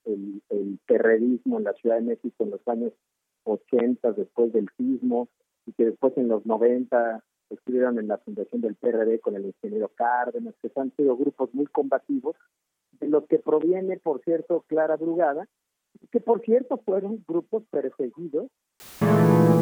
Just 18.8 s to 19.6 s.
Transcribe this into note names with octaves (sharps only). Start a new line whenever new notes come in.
A#2 D3 E3 G#3 A3